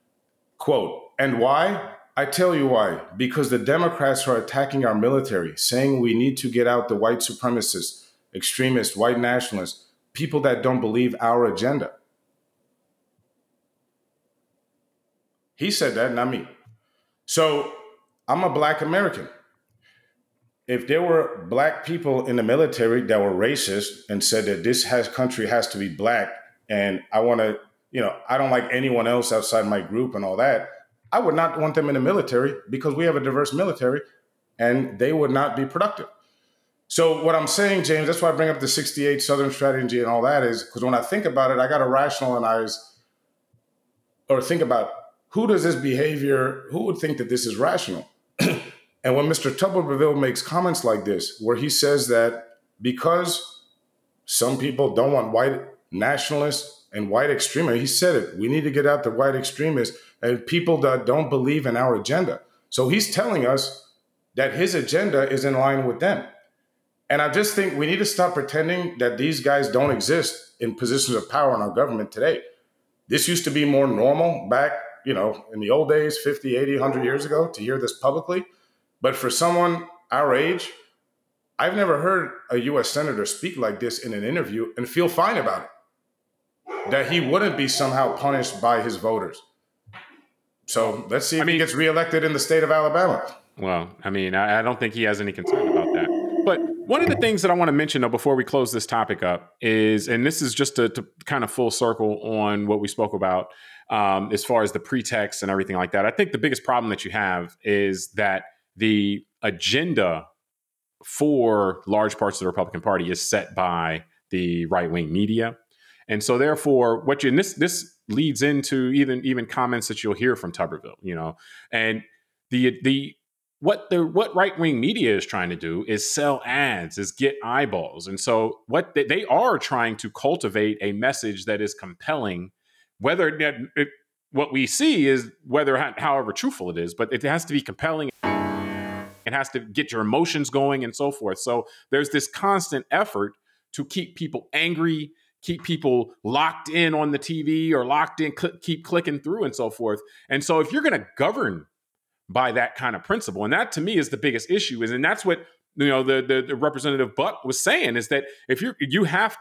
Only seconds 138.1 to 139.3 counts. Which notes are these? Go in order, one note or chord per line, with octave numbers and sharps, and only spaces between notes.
F#1 G2 E4 G#4 B5 C#7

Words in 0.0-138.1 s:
Quote, and why? I tell you why. Because the Democrats are attacking our military, saying we need to get out the white supremacists, extremists, white nationalists, people that don't believe our agenda. He said that, not me. So I'm a black American. If there were black people in the military that were racist and said that this has, country has to be black and I want to, you know, I don't like anyone else outside my group and all that, I would not want them in the military because we have a diverse military and they would not be productive. So what I'm saying, James, that's why I bring up the 68 Southern strategy and all that is because when I think about it, I got to rationalize or think about who does this behavior, who would think that this is rational? and when Mr. Tuberville makes comments like this, where he says that because some people don't want white nationalists and white extremists, he said it, we need to get out the white extremists and people that don't believe in our agenda. So he's telling us that his agenda is in line with them. And I just think we need to stop pretending that these guys don't exist in positions of power in our government today. This used to be more normal back, you know, in the old days, 50, 80, 100 years ago to hear this publicly. But for someone our age, I've never heard a US senator speak like this in an interview and feel fine about it. That he wouldn't be somehow punished by his voters. So let's see if I mean, he gets reelected in the state of Alabama. Well, I mean, I, I don't think he has any concern about one of the things that I want to mention, though, before we close this topic up, is, and this is just to, to kind of full circle on what we spoke about um, as far as the pretext and everything like that. I think the biggest problem that you have is that the agenda for large parts of the Republican Party is set by the right wing media. And so, therefore, what you and this this leads into even even comments that you'll hear from Tuberville, you know, and the the what the what right wing media is trying to do is sell ads, is get eyeballs, and so what they, they are trying to cultivate a message that is compelling. Whether it, it, what we see is whether however truthful it is, but it has to be compelling.